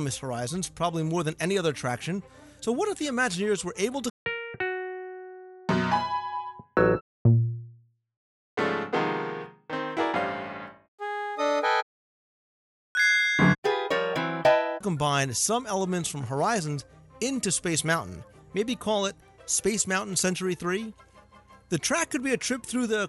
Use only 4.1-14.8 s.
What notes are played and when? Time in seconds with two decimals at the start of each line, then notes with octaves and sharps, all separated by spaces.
4.26 A#4
4.60 F#4
5.69 F#2 B2
5.92 G#5 B5
6.77 A1 F#3 E6
7.25 A#2
8.57 G#2 C#3 F3 G3 A3
8.93 C3 D#3 F3 G#3 A#3 B3
9.70 D#3 C4
9.97 E4 F#4 G#4 A#4 D5
10.13 A1 G2 D4 C5 F5
10.99 G#4
11.38 D4 A4 D#5 D#6
11.63 A4 B4 D#5 G5 G#5
12.95 F#6 G#6 C7
13.39 G1 F#2
13.64 F4 G4 G#4 B4
13.90 F3 G3 A#4 C#5
14.15 E3 F#3 C4
14.45 E4 B4 D#5 E5 G5 A5